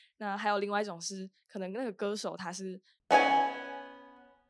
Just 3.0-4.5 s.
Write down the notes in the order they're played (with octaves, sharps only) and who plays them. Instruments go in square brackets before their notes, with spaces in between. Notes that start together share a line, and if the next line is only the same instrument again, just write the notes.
[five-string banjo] B3 C#4 D5 G#5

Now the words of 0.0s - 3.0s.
那还有另外一种是，可能那个歌手他是